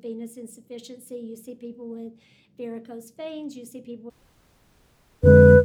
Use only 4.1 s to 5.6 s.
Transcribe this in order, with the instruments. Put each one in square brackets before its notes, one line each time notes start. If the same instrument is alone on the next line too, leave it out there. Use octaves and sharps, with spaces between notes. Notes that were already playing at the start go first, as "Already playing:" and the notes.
[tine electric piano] F2 D3 G#3 [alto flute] B4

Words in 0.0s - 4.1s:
venous insufficiency. You see people with varicose veins, you see people